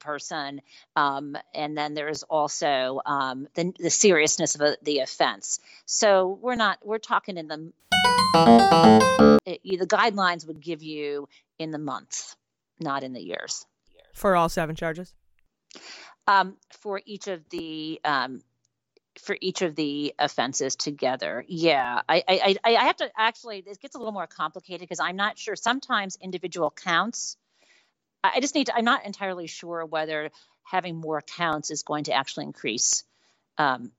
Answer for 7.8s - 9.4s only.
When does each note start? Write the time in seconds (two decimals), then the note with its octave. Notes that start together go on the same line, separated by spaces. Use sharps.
7.92 F#5
8.05 B4
8.18 C6
8.34 E3
8.46 A#2
8.59 G4
8.72 E3
8.84 A2
9.00 C5
9.19 D2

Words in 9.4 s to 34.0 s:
it, the guidelines would give you in the months not in the years. For all seven charges? Um, for each of the um, for each of the offenses together. Yeah, I, I, I, have to actually. This gets a little more complicated because I'm not sure. Sometimes individual counts. I I just need to. I'm not entirely sure whether having more counts is going to actually increase um,